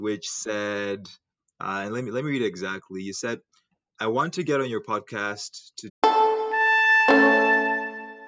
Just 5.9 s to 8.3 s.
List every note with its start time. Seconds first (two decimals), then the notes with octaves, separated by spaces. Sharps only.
6.04 A4
6.54 A5
7.08 A3 C#4